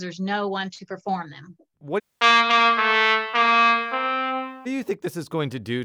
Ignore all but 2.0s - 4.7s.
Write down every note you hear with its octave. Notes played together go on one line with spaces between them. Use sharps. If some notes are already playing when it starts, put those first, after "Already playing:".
A#3
A#3
A3
A#3
C4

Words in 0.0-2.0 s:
there's no one to perform them. What